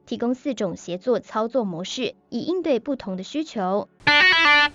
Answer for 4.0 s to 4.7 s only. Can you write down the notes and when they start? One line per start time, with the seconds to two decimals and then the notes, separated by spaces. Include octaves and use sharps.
4.07 D4
4.20 F#4
4.32 E4
4.45 D4